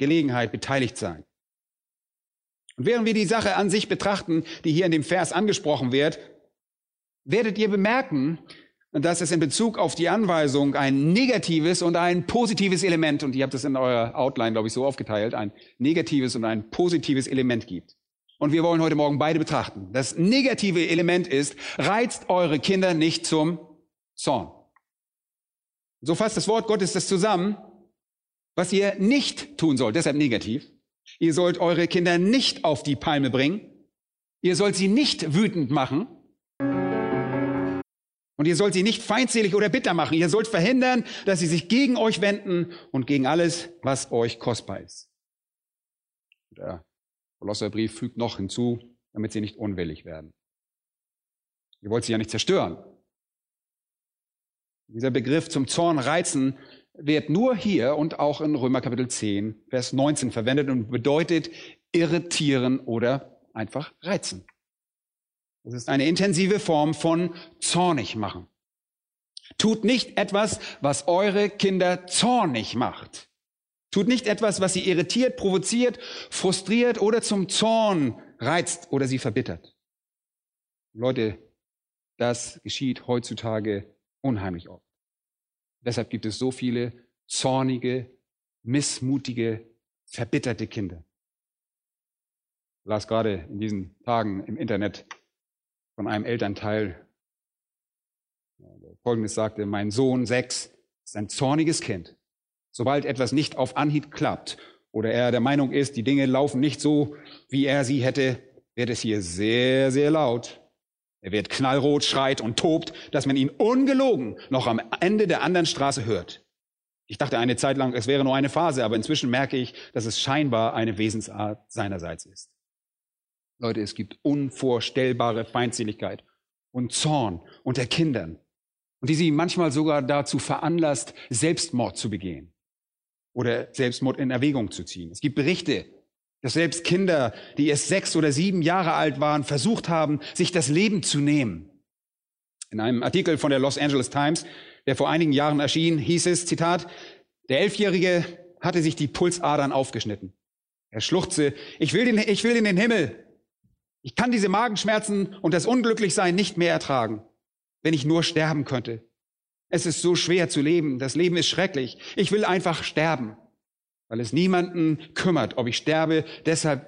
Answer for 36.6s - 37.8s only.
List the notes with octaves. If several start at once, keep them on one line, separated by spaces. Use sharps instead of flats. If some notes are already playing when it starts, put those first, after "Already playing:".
Already playing: C3 C#4
F#3
A3
C3
C#4
F#2